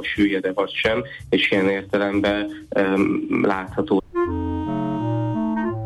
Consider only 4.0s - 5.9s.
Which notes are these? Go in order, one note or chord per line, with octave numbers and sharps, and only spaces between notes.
F4
F2 D#4
C#3 F#3 A3
A#2
A3
D#4
F4
A2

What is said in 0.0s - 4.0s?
süllyed-e vagy sem, és ilyen értelemben látható